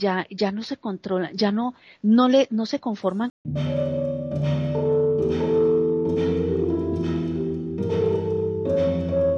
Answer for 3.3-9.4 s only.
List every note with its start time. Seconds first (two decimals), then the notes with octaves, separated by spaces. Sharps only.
3.45 E2 D3
3.55 D5
3.66 C#5
3.77 D5
3.88 C#5
4.31 E2 D3 D5
4.53 D5
4.75 A4
5.17 E2 E3 G4
5.40 A4
6.05 F2 E3 A4
6.27 A#4
6.48 G4
6.59 F4
6.70 E4
6.81 F4
6.92 E2 E3
7.35 G4
7.78 G2 E3 A#4
7.89 A4
8.00 G4
8.10 A4
8.65 F2 E3 C#5
9.08 C#5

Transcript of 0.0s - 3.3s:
ya ya no se controlan, ya no no le no se conforman